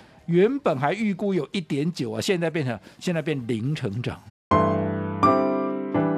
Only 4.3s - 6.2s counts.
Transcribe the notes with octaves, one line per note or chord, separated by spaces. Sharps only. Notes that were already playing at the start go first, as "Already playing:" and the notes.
G2 E3 A3 C6
D3 G3 C4 E4 D6
E3 G3 D4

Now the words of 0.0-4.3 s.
原本还预估有一点九啊，现在变成现在变零成长。